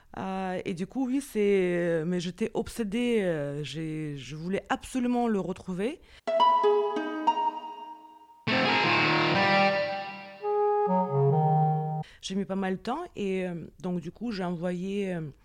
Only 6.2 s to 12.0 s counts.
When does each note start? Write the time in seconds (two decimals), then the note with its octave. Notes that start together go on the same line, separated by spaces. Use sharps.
6.27 E5
6.40 B5
6.63 G#4
6.96 D#4
7.27 A#5
8.48 A3 C4
8.65 G#4 A#4
8.84 D#3 F4
9.35 G3
10.42 G#4
10.88 F#3
11.09 C#3
11.31 D#3